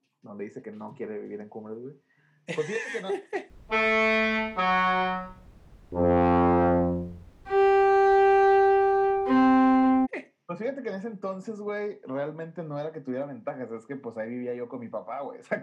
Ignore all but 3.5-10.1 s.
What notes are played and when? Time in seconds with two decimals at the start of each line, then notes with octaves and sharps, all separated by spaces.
3.70 A3
4.56 F#3
5.94 F2
7.48 G4
9.26 C4